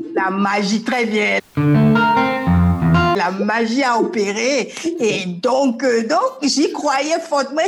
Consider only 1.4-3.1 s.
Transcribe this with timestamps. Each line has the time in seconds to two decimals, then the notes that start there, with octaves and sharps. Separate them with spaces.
1.57 D3
1.75 A3
1.95 A#4
2.17 C4
2.47 F2
2.82 E2
2.94 F4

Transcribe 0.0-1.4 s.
La magie, très bien.